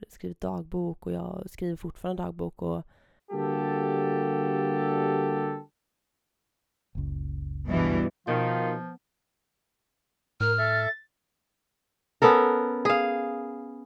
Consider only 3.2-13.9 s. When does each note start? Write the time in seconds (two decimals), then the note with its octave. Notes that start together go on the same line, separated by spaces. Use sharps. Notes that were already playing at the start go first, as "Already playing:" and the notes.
3.31 D3 G3 A#3 F#4 G4 A4
6.95 F#1 C#2
7.68 G2 B2 E3
8.27 B2 D#3 F3 F4
10.40 A2 A#4 F6
10.58 A4 E5 A6
12.22 B3 C#4 A4 A#4
12.85 G#4 F5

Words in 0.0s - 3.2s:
skrivit dagbok och jag skriver fortfarande dagbok och